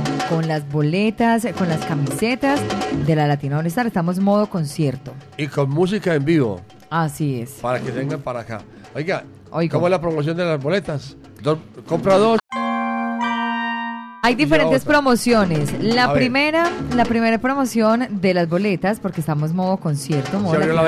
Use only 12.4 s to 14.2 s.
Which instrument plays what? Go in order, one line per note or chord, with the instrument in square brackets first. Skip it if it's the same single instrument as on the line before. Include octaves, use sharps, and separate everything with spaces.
[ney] A#3 [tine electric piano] C#5 C6 [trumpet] G5
[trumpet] A#5 [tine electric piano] B5 D6 G6